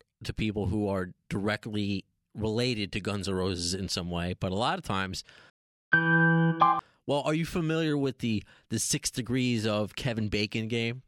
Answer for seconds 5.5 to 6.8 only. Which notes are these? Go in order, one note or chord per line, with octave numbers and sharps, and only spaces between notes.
E3 G6
G5 G#5 C6 D6